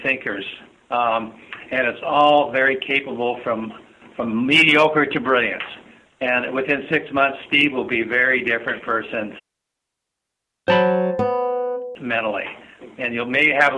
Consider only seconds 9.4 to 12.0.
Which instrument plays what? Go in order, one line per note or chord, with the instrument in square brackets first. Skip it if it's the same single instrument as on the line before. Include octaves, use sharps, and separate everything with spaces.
[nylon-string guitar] F#3 [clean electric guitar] C5 A5 B5
[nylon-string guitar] B3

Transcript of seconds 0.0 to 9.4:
thinkers, um, and it's all very capable from from mediocre to brilliance. And within six months, Steve will be a very different person